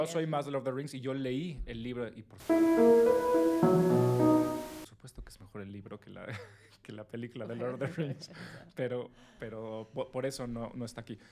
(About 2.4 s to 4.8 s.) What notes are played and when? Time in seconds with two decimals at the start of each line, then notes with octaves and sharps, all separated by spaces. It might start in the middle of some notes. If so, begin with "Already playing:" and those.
2.49 E4
2.77 A#3
3.06 B4
3.34 E4
3.63 F#3
3.90 B2
4.19 D#4